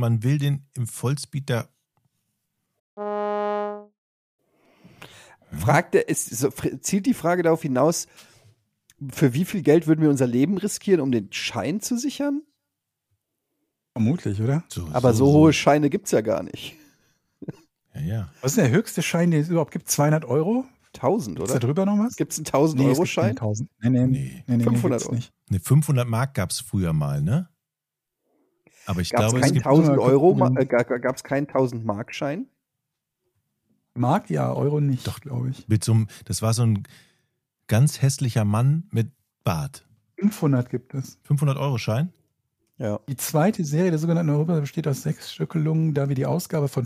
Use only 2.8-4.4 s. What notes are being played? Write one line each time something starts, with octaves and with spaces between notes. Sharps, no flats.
G#3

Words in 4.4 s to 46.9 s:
Fragt er, ist, so, zielt die Frage darauf hinaus, für wie viel Geld würden wir unser Leben riskieren, um den Schein zu sichern? Vermutlich, oder? So, Aber so, hohe Scheine gibt's ja gar nicht. Ja, ja. Was ist denn der höchste Schein, den es überhaupt gibt? 200 Euro? 1000, Ist da oder? drüber noch was? Gibt's einen 1000 es Euro gibt Schein? keinen 1000. Nee, nee, Nee. nee, nee, 500 gibt's Euro. nicht. Ne, 500 Mark gab es früher mal, ne? Aber ich Gab's glaube, es keinen gibt. 1000 nur Euro, äh, ga- ga- gab's keinen 1000 Mark Schein? Mark, ja, Euro nicht, doch, glaube ich. Mit so einem, das war so ein ganz hässlicher Mann mit Bart. 500 gibt es. 500-Euro-Schein? Ja. Die zweite Serie der sogenannten Europa besteht aus sechs Stückelungen, da wir die Ausgabe von